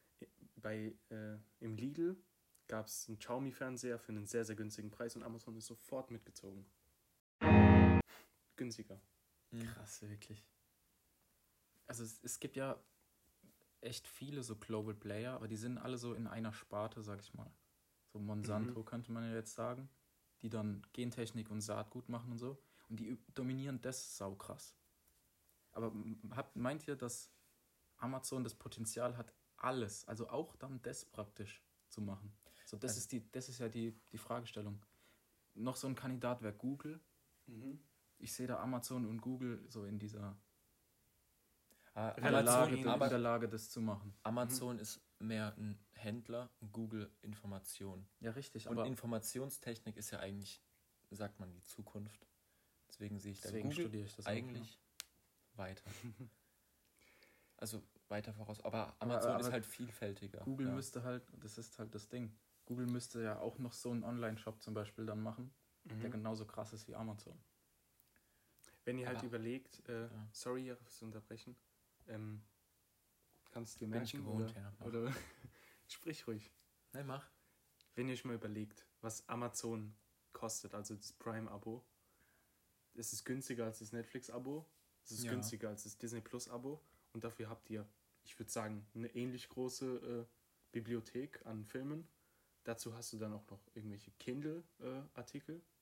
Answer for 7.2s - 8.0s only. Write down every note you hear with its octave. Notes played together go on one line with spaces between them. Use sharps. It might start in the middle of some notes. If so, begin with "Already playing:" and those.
F2 G#2 D#3